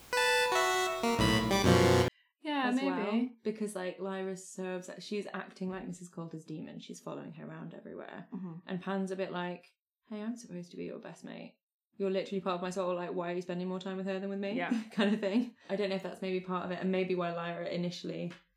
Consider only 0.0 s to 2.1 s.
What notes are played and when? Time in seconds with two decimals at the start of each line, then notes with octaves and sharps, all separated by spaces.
0.13 B4 A5
0.52 F#4 E5
1.03 A#3
1.18 B1 A2 B5
1.51 G3 D6
1.64 F#2 B2 F3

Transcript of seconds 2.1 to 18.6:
yeah, maybe. well. Because, like, Lyra serves. She's acting like Mrs. Coulter's demon. She's following her around everywhere. Mhm. And Pan's a bit like, hey, I'm supposed to be your best mate. You're literally part of my soul. Like, why are you spending more time with her than with me? Yeah. kind of thing. I don't know if that's maybe part of it, and maybe why Lyra initially